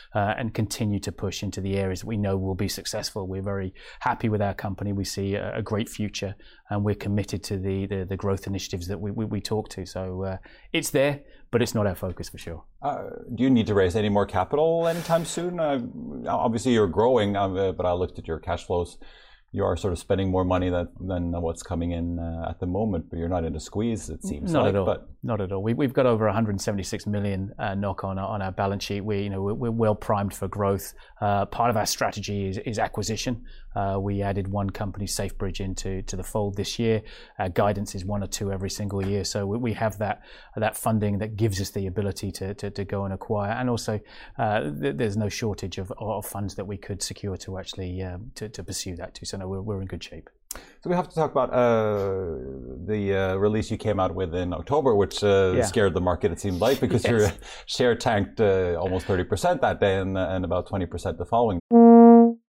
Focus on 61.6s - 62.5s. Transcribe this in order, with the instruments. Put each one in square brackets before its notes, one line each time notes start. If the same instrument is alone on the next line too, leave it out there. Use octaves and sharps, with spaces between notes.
[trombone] A#3